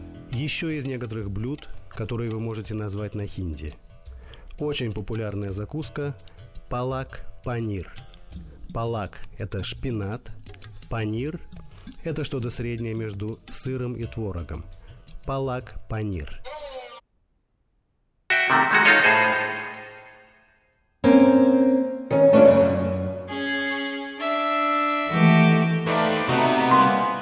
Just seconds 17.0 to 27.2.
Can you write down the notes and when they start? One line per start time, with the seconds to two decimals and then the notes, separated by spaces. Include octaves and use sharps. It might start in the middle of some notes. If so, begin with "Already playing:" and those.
18.30 F#4 E5 G5
18.50 C3 D#3 A3
18.71 D#3 G#3 F#4
18.85 D#4 F4 A4 C#5 D#5
19.04 A2 G#4 C5
21.04 A#3 C4 C#4
22.11 D#3 C#4
22.33 A3 C#4 D4 F4 D5
22.45 F#2 C#3
22.61 F#2
23.28 C#4 G#4
24.18 D4 E5
25.10 D#3 E3 A3 F#4 G4
25.87 D#2 D#3 A3 B4 C5 D5
26.29 C3 A3 B3 D#4 F#4
26.71 C2 A#3 G#5 C6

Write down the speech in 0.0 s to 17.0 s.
Еще из некоторых блюд, которые вы можете назвать на хинди. Очень популярная закуска– палак-панир. Палак– это шпинат, панир– это что-то среднее между сыром и творогом. Палак-панир.